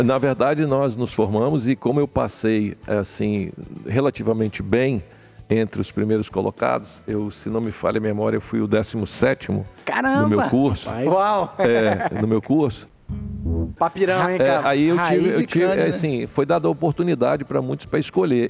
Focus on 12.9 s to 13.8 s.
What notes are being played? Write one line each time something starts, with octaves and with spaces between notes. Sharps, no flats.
C2 F#2 G#3
E2